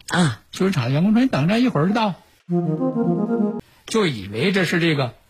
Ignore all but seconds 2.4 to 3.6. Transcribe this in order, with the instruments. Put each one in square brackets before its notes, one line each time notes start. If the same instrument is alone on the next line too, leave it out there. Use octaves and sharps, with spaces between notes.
[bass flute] F3
D#3
C4
A#3
F3
G#3
A#3
G#3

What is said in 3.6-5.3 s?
就以为这是这个